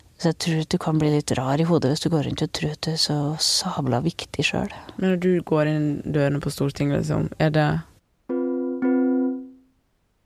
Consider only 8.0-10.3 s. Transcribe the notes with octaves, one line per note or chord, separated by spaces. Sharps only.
C4 F4 B4
C4 F4 B4